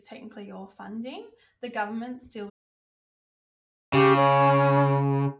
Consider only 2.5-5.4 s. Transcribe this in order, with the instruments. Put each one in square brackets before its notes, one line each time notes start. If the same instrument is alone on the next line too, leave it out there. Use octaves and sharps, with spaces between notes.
[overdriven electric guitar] C#3 [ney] G4
[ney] C#4